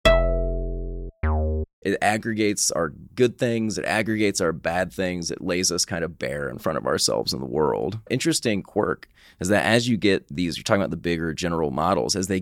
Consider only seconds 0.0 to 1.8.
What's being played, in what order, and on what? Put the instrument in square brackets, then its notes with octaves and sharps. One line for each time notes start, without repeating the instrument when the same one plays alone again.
[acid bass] F1 [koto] E5
[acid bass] D#2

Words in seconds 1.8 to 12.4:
It aggregates our good things, it aggregates our bad things, it lays us kind of bare in front of ourselves in the world. Interesting quirk is that as you get these you're talking about the bigger general models, as they